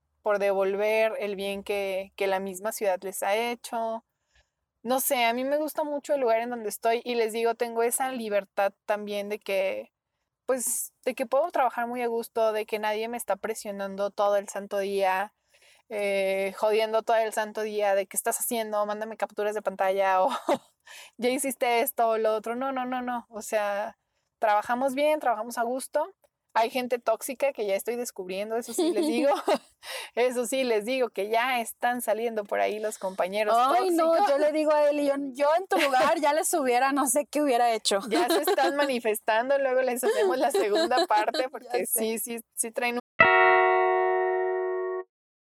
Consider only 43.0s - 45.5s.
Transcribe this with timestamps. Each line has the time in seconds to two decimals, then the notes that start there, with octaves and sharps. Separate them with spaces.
43.20 F#4 A#4 E5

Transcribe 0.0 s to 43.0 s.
por devolver el bien que, que la misma ciudad les ha hecho. No sé, a mí me gusta mucho el lugar en donde estoy y les digo, tengo esa libertad también de que pues de que puedo trabajar muy a gusto, de que nadie me está presionando todo el santo día, eh, jodiendo todo el santo día, de qué estás haciendo, mándame capturas de pantalla o ya hiciste esto o lo otro. No, no, no, no. O sea, trabajamos bien, trabajamos a gusto hay gente tóxica que ya estoy descubriendo, eso sí les digo. eso sí les digo que ya están saliendo por ahí los compañeros. Ay, no, yo le digo a él, yo, yo en tu lugar ya les hubiera, no sé qué hubiera hecho. ya se están manifestando, luego les hacemos la segunda parte porque sí, sí, sí traen